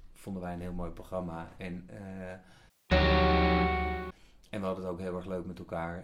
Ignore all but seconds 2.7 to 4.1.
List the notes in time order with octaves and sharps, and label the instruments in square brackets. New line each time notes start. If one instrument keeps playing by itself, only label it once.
[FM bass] D2 [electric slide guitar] F3 D#4 G4 [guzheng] F#3 [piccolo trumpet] F#4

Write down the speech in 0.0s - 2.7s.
vonden wij een heel mooi programma. En, eh,